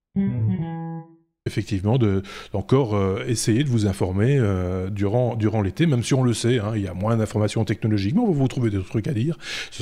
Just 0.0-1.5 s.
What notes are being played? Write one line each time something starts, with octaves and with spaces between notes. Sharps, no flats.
G3
B2
A2
F#3
E3